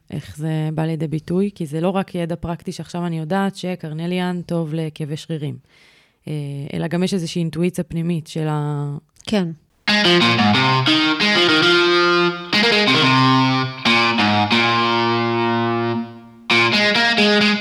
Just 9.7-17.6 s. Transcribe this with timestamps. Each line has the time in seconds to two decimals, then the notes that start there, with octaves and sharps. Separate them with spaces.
9.89 G#3
10.05 F3
10.21 A#2
10.38 G#2
10.55 C3
10.88 D#3
11.21 G#3
11.35 F3
11.49 D#3
11.62 F3
12.54 G#3
12.63 A#3
12.72 G#3
12.88 C3
12.95 D#3
13.02 C3
13.86 A#2
14.19 G#2
14.52 A#2
16.51 A#2
16.73 G#3
16.96 A#3
17.18 G#3
17.41 G#3